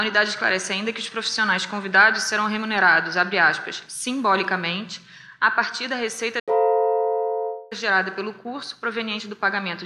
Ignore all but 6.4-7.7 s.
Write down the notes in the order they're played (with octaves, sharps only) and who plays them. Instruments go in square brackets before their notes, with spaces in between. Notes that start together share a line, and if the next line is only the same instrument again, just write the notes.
[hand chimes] A4 C5 F5 A#5 B5